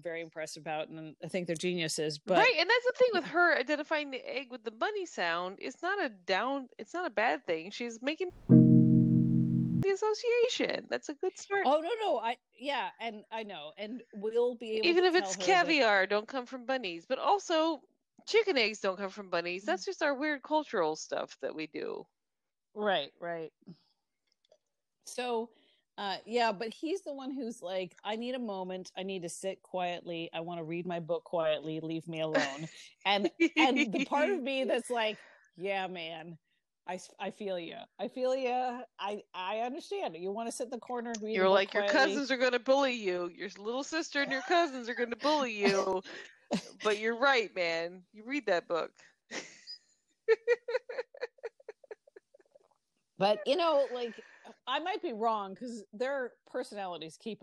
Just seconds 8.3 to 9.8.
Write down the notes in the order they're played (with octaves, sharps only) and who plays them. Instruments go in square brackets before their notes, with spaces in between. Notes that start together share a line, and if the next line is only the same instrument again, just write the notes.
[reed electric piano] C3 F3 A#3 D#4